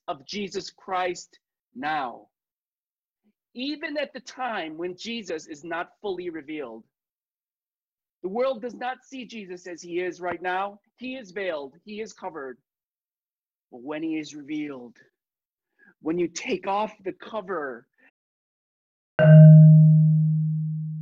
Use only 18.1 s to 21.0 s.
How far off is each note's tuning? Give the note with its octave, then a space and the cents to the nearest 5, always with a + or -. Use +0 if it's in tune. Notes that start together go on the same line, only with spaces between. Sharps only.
D#3 +5